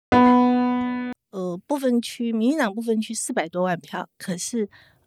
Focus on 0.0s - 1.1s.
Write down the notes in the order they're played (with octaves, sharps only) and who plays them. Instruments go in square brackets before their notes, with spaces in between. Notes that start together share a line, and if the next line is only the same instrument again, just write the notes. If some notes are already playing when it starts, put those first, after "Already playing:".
[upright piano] B3